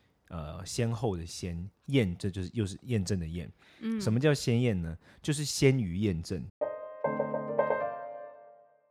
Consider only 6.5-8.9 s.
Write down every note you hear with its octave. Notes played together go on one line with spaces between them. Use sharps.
C5 D#5
D3 A3 C4 C5 D#5
C5 D#5
C5 D#5
A#4 D5
C5 D#5
C5 D#5
D5 F5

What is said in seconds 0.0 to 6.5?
呃先后的先，验这就是又是验证的验。嗯，什么叫先验呢？就是先于验证。